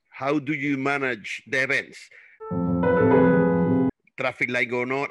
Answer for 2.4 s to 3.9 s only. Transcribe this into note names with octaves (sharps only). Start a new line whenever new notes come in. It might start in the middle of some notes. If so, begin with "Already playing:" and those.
Already playing: A4
F2
F2
F3 B4
C3 A4
G#4 B4
F2
F2
F3
C3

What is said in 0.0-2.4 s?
How do you manage the events?